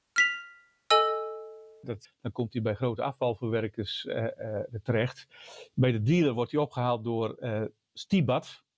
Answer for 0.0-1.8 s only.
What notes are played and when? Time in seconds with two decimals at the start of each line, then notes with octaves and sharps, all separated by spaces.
0.16 F6 B6 F7
0.91 A4 D#5 G#5 E6